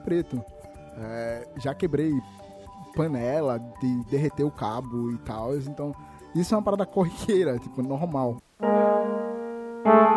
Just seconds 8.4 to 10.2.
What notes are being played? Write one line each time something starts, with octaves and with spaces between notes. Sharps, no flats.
G#3 A#3 A#4
G#3 A3 G#4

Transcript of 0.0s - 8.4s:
preto. É, já quebrei panela, de derreter o cabo e tal. Então, isso é uma parada corriqueira, tipo, normal.